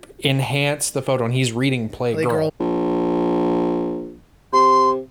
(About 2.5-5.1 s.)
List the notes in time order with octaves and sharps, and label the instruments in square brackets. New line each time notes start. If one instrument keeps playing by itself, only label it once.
[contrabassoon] A#1
[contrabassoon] C3 [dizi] C6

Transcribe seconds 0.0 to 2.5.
enhanced the photo and he's reading play, Play girl.